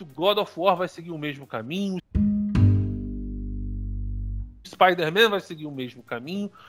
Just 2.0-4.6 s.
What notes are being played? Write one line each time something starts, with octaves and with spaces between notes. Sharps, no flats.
G#3
G1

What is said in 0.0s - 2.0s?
God of War vai seguir o mesmo caminho.